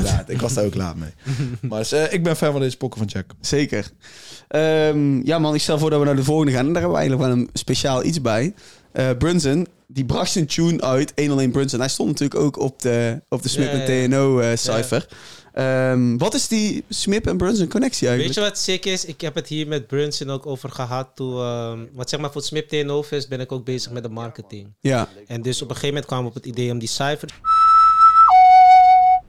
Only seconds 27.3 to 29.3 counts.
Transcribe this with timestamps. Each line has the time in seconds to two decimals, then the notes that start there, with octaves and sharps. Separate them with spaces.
27.45 E6
28.29 F#5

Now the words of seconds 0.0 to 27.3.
inderdaad. Ik was daar ook laat mee. maar dus, eh, ik ben fan van deze pokken van Jack. Zeker. Ehm, ja man, ik stel voor dat we naar de volgende gaan. En daar hebben we eigenlijk wel een speciaal iets bij. Eh Brunson, die bracht zijn tune uit. 101 Brunson. Hij stond natuurlijk ook op de, op de Smip en ja. TNO eh, cijfer. Ehm, wat is die Smip en Brunson connectie Weet eigenlijk? je wat sick is? Ik heb het hier met Brunson ook over gehad. Toen, ehm, wat zeg maar, voor het Smip TNO Fest ben ik ook bezig met de marketing. Ja, En dus op een gegeven moment kwamen we op het idee om die cijfer